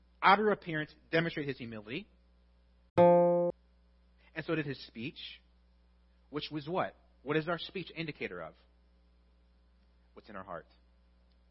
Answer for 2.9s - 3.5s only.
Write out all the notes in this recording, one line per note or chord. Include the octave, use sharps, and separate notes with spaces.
F3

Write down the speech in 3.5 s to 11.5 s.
and so did his speech, which was what? What is our speech indicator of? What's in our heart.